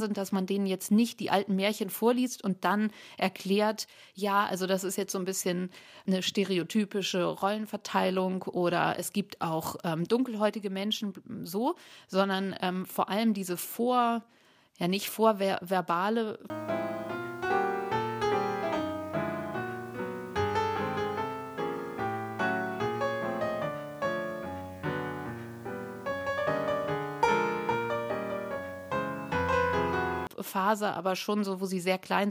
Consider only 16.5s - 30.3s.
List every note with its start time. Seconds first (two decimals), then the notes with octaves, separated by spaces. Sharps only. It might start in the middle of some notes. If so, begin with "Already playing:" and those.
Already playing: A2 D#4
16.68 F3 G#3 C4 E4
17.09 B2 F4
17.42 F#4
17.50 G3 A#3 C#4 G4
17.91 A#2 A4
18.21 G#4
18.32 G3 C4 G4
18.63 E4
18.72 F#2 D#4
19.13 D3 F3 G#3 E4
19.54 A#2 F#4
19.94 F#3 B3
20.36 G2 G#4
20.55 A4
20.76 D#3 G#3 C4 G#4
20.97 G#4
21.17 C3 A4
21.58 F3 A#3 C#4 G#4
21.98 A2 G4
22.39 F#3 A3 C#4 F#4
22.80 A#2 G#4
23.01 C#5
23.21 F3 A3 C4
23.41 D#5
23.62 D3 D5
24.02 F3 A3 C#5
24.43 F#2
24.83 D3 F#3 B3
25.25 A#2
25.65 G3 B3
26.06 F#2 C#5
26.26 C#5
26.38 D5
26.47 D3 G3 A#3 C#4 D#5
26.68 D5
26.88 D3 G#4
27.23 A#4
27.28 F3 G#3 A4
27.69 A#2 A#4
27.90 D5
28.09 G3 A#3 C#4 D#5
28.30 D5
28.51 F#2 C#5
28.91 C#3 E3 G#3 C5
29.32 F2 B4
29.49 C5
29.52 B4
29.73 C3 F3 G#4
29.93 F#4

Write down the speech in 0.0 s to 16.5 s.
sind, dass man denen jetzt nicht die alten Märchen vorliest und dann erklärt, ja, also das ist jetzt so ein bisschen eine stereotypische Rollenverteilung oder es gibt auch ähm, dunkelhäutige Menschen so, sondern ähm, vor allem diese Vor- ja nicht vorverbale